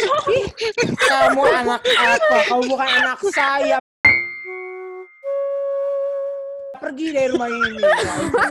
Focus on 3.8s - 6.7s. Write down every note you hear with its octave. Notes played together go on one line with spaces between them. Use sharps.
C7 C#7
F#4
C#5